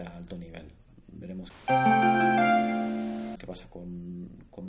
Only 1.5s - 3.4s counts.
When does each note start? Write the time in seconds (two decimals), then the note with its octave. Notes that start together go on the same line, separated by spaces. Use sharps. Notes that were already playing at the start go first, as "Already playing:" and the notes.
1.68 C3 G5
1.85 A3
1.91 G5
2.02 F4
2.15 G5
2.20 E4
2.37 D4 F5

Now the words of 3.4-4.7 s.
qué pasa con, con